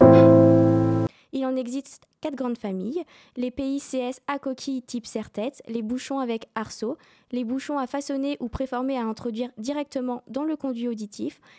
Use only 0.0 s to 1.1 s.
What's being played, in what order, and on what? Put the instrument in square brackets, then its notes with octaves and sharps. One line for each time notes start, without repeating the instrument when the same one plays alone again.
[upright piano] A2 E3 C4 E4